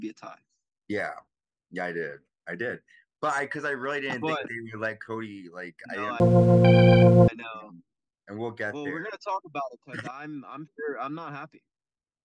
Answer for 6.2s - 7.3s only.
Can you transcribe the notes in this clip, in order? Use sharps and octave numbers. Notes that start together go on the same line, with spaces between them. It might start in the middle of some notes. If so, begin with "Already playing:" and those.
Already playing: A#2 F3
G5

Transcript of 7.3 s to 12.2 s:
I know, and we'll get well, there. We're going to talk about it because I'm I'm sure I'm not happy.